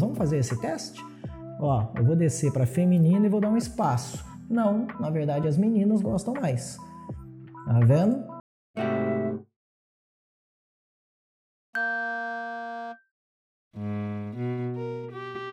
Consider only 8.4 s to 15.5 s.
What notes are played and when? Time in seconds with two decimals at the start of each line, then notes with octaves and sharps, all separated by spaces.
8.77 G#2 C3 A3 F#4 G4 E5
11.75 A#3 G6
13.77 G#2
14.37 B2
14.76 A#4
15.13 G4